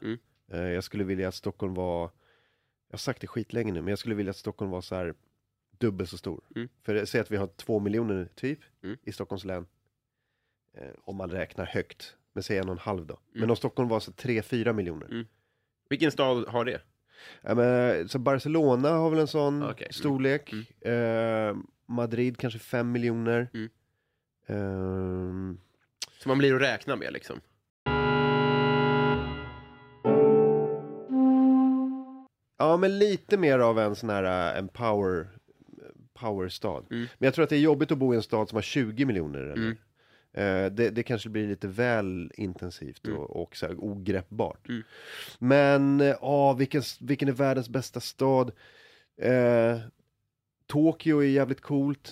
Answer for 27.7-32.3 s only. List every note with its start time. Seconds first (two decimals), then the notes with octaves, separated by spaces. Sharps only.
27.86 D2 B2 G#4 B5 F6
30.05 D3 E3 A3 C#4 G4 A4
31.09 C4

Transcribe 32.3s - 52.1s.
ja, men lite mer av en sån här eh, en power, powerstad. Mm. Men jag tror att det är jobbigt att bo i en stad som har 20 miljoner. Eller? Mm. Eh, det, det kanske blir lite väl intensivt och, och så här, ogreppbart. Mm. Men, eh, ja, vilken, vilken är världens bästa stad? Eh, Tokyo är jävligt coolt.